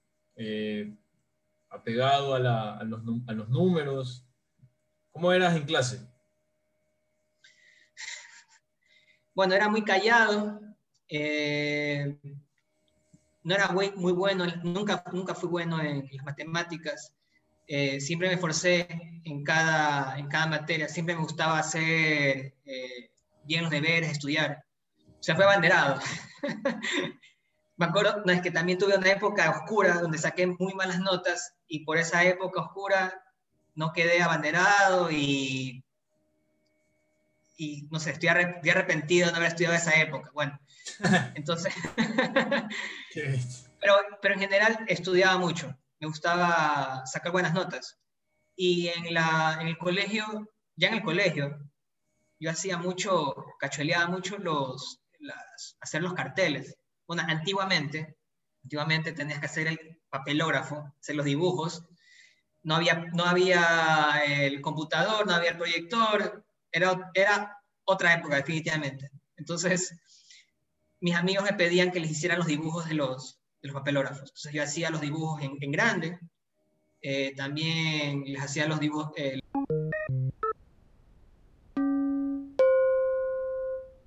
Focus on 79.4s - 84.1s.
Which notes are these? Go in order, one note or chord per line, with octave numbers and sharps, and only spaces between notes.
C#4
D#3
D#5
C3
A4
C#4
C5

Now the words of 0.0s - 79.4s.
eh, apegado a, los, números? ¿Cómo eras en clase? Bueno, era muy callado. Eh, no era muy, muy bueno, nunca, nunca fui bueno en las matemáticas. Eh, siempre me esforcé en cada, en cada materia, siempre me gustaba hacer eh, bien los deberes, estudiar. O sea, fue abanderado. me acuerdo, no, es que también tuve una época oscura donde saqué muy malas notas y por esa época oscura no quedé abanderado y, y no sé, estoy, arrepentido de no haber estudiado esa época. Bueno, entonces, pero, pero en general estudiaba mucho, me gustaba sacar buenas notas. Y en, la, en el colegio, ya en el colegio, yo hacía mucho, cachueleaba mucho los, hacer los carteles. Bueno, antiguamente, antiguamente tenías que hacer el papelógrafo, hacer los dibujos. No había, no había el computador, no había el proyector, era, era otra época, definitivamente. Entonces, mis amigos me pedían que les hiciera los dibujos de los, de los papelógrafos. Entonces, yo hacía los dibujos en, en grande, eh, también les hacía los, dibujos,